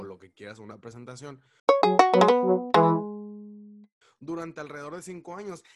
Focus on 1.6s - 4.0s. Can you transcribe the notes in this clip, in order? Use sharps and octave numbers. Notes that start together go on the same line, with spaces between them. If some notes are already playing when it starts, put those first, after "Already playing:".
C#5
F#3 G#4
F#4
F#3 B3
G#3
B3
F#3
E3 G#3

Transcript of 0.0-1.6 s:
lo que quieras, una presentación,